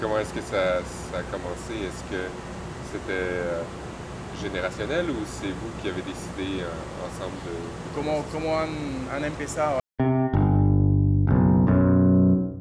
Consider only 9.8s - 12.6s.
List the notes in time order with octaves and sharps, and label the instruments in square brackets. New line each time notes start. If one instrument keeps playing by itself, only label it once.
[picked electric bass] C3
G1
F#1 B1
B1 F#2